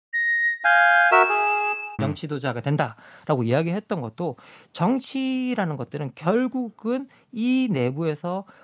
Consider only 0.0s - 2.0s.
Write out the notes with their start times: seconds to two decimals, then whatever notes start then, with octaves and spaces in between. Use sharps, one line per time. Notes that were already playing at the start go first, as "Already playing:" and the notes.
0.13 A#6
0.64 F5 G#5 G6
1.12 F#4 A#4 E5 E7
1.29 G#4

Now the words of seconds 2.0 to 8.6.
정치 지도자가 된다라고 이야기했던 것도 정치라는 것들은 결국은 이 내부에서